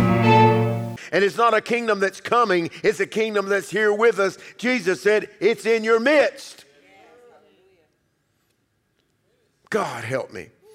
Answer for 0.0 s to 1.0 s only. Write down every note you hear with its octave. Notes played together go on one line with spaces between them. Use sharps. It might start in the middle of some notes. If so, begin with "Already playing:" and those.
Already playing: A#2 F#3
A4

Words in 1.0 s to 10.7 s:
And it's not a kingdom that's coming, it's a kingdom that's here with us. Jesus said, It's in your midst. God help me.